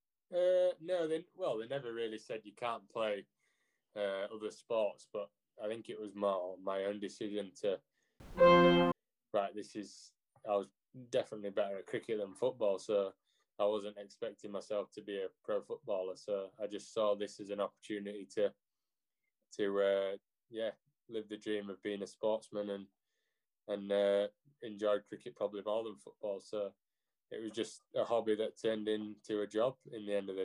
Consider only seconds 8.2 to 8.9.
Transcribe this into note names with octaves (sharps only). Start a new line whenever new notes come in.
F3 C4 C5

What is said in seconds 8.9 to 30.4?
right. This is I was definitely better at cricket than football, so I wasn't expecting myself to be a pro footballer. So I just saw this as an opportunity to to uh, yeah live the dream of being a sportsman and and uh, enjoyed cricket probably more than football. So it was just a hobby that turned into a job in the end of the